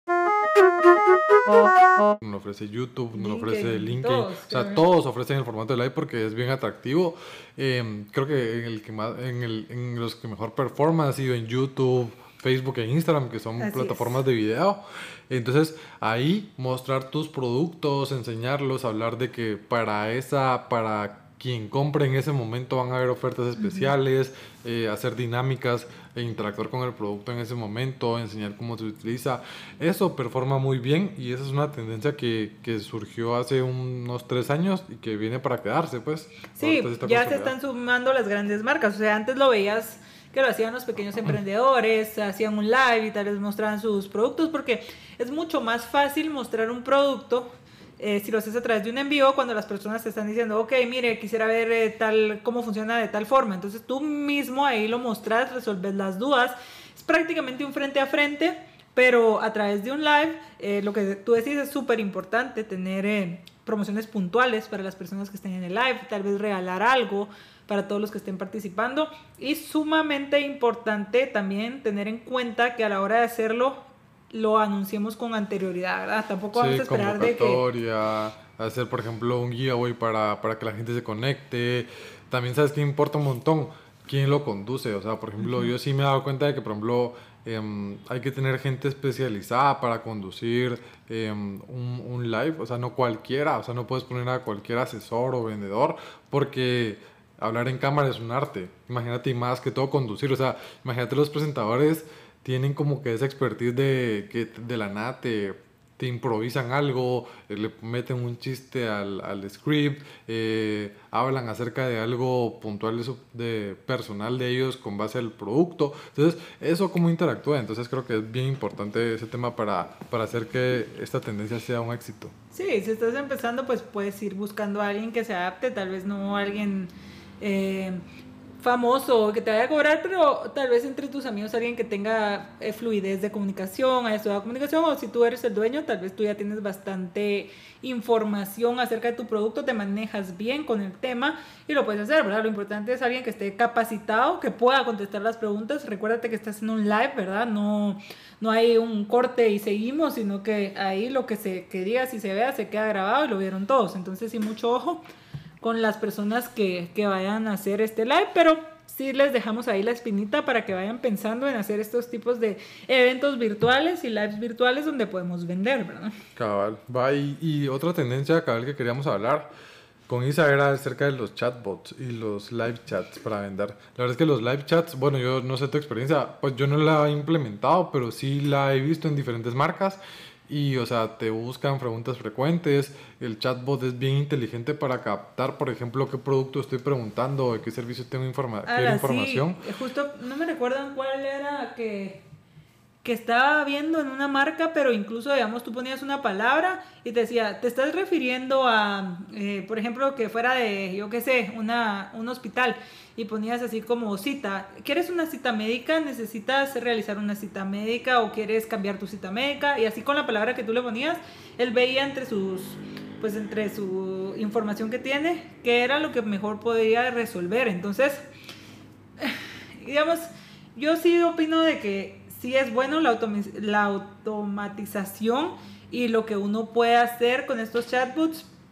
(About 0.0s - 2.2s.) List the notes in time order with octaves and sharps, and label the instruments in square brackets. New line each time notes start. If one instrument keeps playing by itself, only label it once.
[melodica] F4
G#4
D#5
[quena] G#4
[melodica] F4 [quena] F#4
[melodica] D#5
[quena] F4
[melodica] G#4
[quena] F#4
[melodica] D#5
[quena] G#4 [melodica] B4
[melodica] G#3
[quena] A#4
[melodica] F#4
[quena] F#5
[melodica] F#4
G#3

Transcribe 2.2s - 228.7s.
nos lo ofrece YouTube, nos lo ofrece LinkedIn, o sea, todos ofrecen el formato de live porque es bien atractivo. Em, creo que en el que más, en, el, en los que mejor performa ha sido en YouTube. Facebook e Instagram, que son plataformas de video. Entonces, ahí mostrar tus productos, enseñarlos, hablar de que para esa, para quien compre en ese momento van a haber ofertas especiales, eh, hacer dinámicas e interactuar con el producto en ese momento, enseñar cómo se utiliza. Eso performa muy bien y esa es una tendencia que, que surgió hace unos tres años y que viene para quedarse, pues. Sí, ya se están sumando las grandes marcas. O sea, antes lo veías que lo hacían los pequeños emprendedores, hacían un live y tal vez mostraban sus productos, porque es mucho más fácil mostrar un producto eh, si lo haces a través de un envío, cuando las personas te están diciendo, ok, mire, quisiera ver eh, tal, cómo funciona de tal forma. Entonces tú mismo ahí lo mostras, resolves las dudas. Es prácticamente un frente a frente, pero a través de un live, eh, lo que tú decís es súper importante, tener promociones puntuales para las personas que estén en el live, tal vez regalar algo para todos los que estén participando. Y sumamente importante también tener en cuenta que a la hora de hacerlo lo anunciemos con anterioridad, ¿verdad? Tampoco vamos a esperar de que... Hacer, por ejemplo, un giveaway para, para que la gente se conecte. También sabes que importa un montón quién lo conduce. O sea, por ejemplo, yo sí me he dado cuenta de que, por ejemplo, em, hay que tener gente especializada para conducir em, un, un, live. O sea, no cualquiera. O sea, no puedes poner a cualquier asesor o vendedor porque hablar en cámara es un arte. Imagínate y más que todo conducir. O sea, imagínate los presentadores tienen como que esa expertise de que de la nada te, improvisan algo, eh, le meten un chiste al, al script, eh, hablan acerca de algo puntual de, de, personal de ellos con base al producto. Entonces, eso como interactúa. Entonces, creo que es bien importante ese tema para, para hacer que esta tendencia sea un éxito. Sí, si estás empezando, pues puedes ir buscando a alguien que se adapte, tal vez no alguien eh, famoso que te vaya a cobrar, pero tal vez entre tus amigos alguien que tenga eh, fluidez de comunicación, haya estudiado comunicación, o si tú eres el dueño, tal vez tú ya tienes bastante información acerca de tu producto, te manejas bien con el tema y lo puedes hacer, ¿verdad? Lo importante es alguien que esté capacitado, que pueda contestar las preguntas. Recuérdate que estás en un live, ¿verdad? No, no hay un corte y seguimos, sino que ahí lo que se que digas y se vea se queda grabado y lo vieron todos. Entonces, sí, mucho ojo con las personas que, que vayan a hacer este live, pero sí les dejamos ahí la espinita para que vayan pensando en hacer estos tipos de eventos virtuales y lives virtuales donde podemos vender, ¿verdad? Cabal, va y, otra tendencia cabal que queríamos hablar con Isa era acerca de los chatbots y los live chats para vender. La verdad es que los live chats, bueno, yo no sé tu experiencia, pues yo no la he implementado, pero sí la he visto en diferentes marcas y, o sea, te buscan preguntas frecuentes. El chatbot es bien inteligente para captar, por ejemplo, qué producto estoy preguntando, de qué servicio tengo informa información. Sí. Justo, no me recuerdan cuál era que, que estaba viendo en una marca, pero incluso, digamos, tú ponías una palabra y te decía, te estás refiriendo a, eh, por ejemplo, que fuera de, yo qué sé, una, un hospital y ponías así como cita. ¿Quieres una cita médica? ¿Necesitas realizar una cita médica o quieres cambiar tu cita médica? Y así con la palabra que tú le ponías, él veía entre sus pues entre su información que tiene, qué era lo que mejor podía resolver. Entonces, digamos, yo sí opino de que sí es bueno la, la automatización y lo que uno puede hacer con estos chatbots,